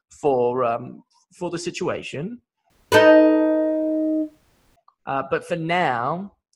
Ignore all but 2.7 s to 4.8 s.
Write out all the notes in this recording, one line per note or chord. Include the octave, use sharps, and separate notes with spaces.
D#4 A4 B4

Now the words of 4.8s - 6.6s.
Uh, but for now,